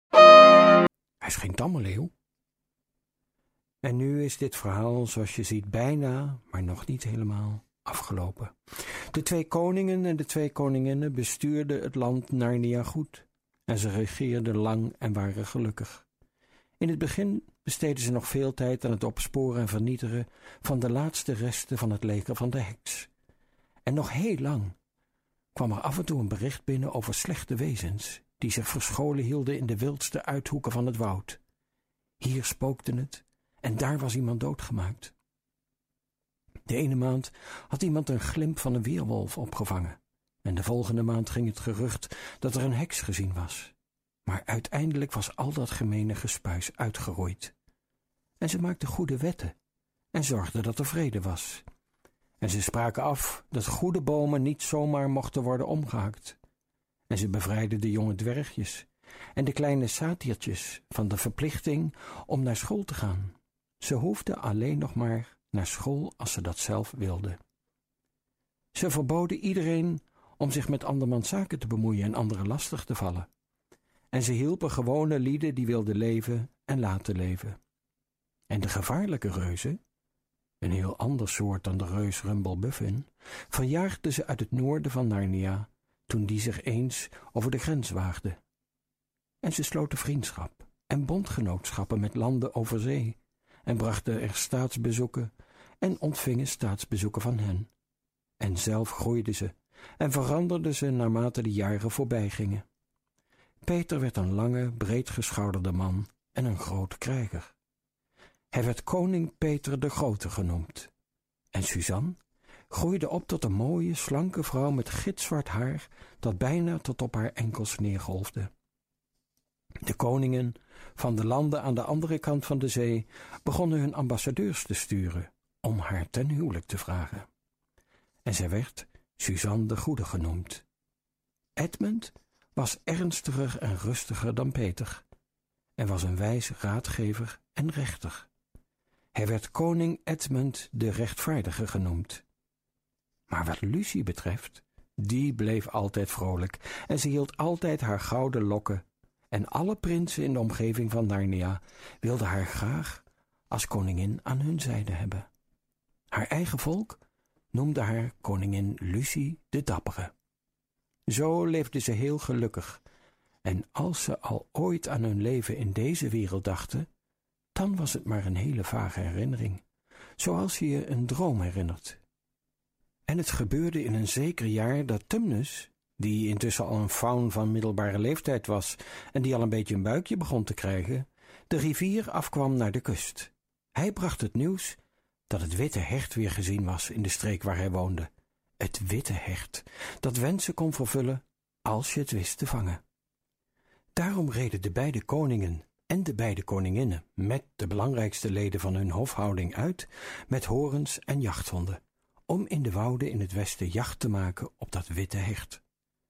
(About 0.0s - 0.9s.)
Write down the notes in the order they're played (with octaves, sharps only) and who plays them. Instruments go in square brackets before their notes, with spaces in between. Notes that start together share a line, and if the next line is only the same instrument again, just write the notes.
[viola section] F3 G#3 C4 F4 [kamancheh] D#5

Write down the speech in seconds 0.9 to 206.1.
Hij is geen tamme leeuw. En nu is dit verhaal, zoals je ziet, bijna, maar nog niet helemaal afgelopen. De twee koningen en de twee koninginnen bestuurden het land Narnia goed en ze regeerden lang en waren gelukkig. In het begin besteden ze nog veel tijd aan het opsporen en vernietigen van de laatste resten van het leger van de heks. En nog heel lang kwam er af en toe een bericht binnen over slechte wezens die zich verscholen hielden in de wildste uithoeken van het woud. Hier spookte het en daar was iemand doodgemaakt. De ene maand had iemand een glimp van een weerwolf opgevangen. En de volgende maand ging het gerucht dat er een heks gezien was. Maar uiteindelijk was al dat gemene gespuis uitgeroeid. En ze maakten goede wetten en zorgden dat er vrede was. En ze spraken af dat goede bomen niet zomaar mochten worden omgehakt. En ze bevrijdden de jonge dwergjes en de kleine satiertjes van de verplichting om naar school te gaan. Ze hoefden alleen nog maar naar school als ze dat zelf wilden. Ze verboden iedereen om zich met andermans zaken te bemoeien en anderen lastig te vallen. En ze hielpen gewone lieden die wilden leven en laten leven. En de gevaarlijke reuzen, een heel ander soort dan de reus Rumblebuffin, verjaagden ze uit het noorden van Narnia toen die zich eens over de grens waagde. En ze sloten vriendschap en bondgenootschappen met landen over zee en brachten er staatsbezoeken en ontvingen staatsbezoeken van hen. En zelf groeiden ze en veranderden ze naarmate de jaren voorbij gingen. Peter werd een lange, breedgeschouderde man en een grote krijger. Hij werd koning Peter de Grote genoemd. En Suzanne groeide op tot een mooie, slanke vrouw met gitzwart haar dat bijna tot op haar enkels neergolfde. De koningen van de landen aan de andere kant van de zee begonnen hun ambassadeurs te sturen om haar ten huwelijk te vragen. En zij werd Suzanne de Goede genoemd. Edmund was ernstiger en rustiger dan Peter en was een wijs raadgever en rechter. Hij werd koning Edmund de rechtvaardige genoemd. Maar wat Lucie betreft, die bleef altijd vrolijk en ze hield altijd haar gouden lokken en alle prinsen in de omgeving van Narnia wilden haar graag als koningin aan hun zijde hebben. Haar eigen volk noemde haar koningin Lucie de Dappere. Zo leefde ze heel gelukkig, en als ze al ooit aan hun leven in deze wereld dachten, dan was het maar een hele vage herinnering, zoals je je een droom herinnert. En het gebeurde in een zeker jaar dat Tumnus, die intussen al een faun van middelbare leeftijd was en die al een beetje een buikje begon te krijgen, de rivier afkwam naar de kust. Hij bracht het nieuws dat het witte hecht weer gezien was in de streek waar hij woonde. Het witte hecht, dat wensen kon vervullen als je het wist te vangen. Daarom reden de beide koningen en de beide koninginnen met de belangrijkste leden van hun hofhouding uit met horens en jachthonden, om in de wouden in het westen jacht te maken op dat witte hecht.